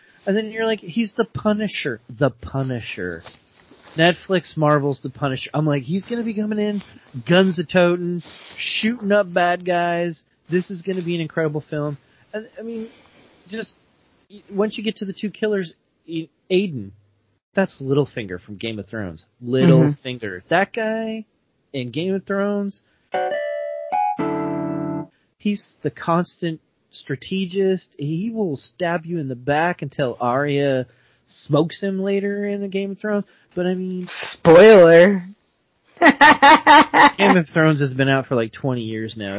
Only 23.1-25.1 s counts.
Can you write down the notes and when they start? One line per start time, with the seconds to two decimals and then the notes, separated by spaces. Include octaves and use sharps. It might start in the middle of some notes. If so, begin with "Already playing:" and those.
23.14 F#4 C5 D5 F#5
23.31 D5 E5
23.92 F#5 G#5
24.19 F#2 D3 E4 A4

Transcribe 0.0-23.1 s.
and then you're like, he's the Punisher. The Punisher. Netflix Marvel's The Punisher. I'm like, he's gonna be coming in, guns a toting, shooting up bad guys. This is gonna be an incredible film. And I mean, just once you get to the two killers, Aidan, that's Littlefinger from Game of Thrones. Littlefinger. Mm-hmm. That guy in Game of Thrones,